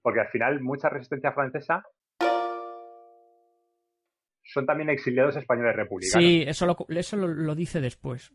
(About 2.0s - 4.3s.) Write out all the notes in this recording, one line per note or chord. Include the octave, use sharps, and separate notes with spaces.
F4 A#4 D5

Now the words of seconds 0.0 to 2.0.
porque al final mucha resistencia francesa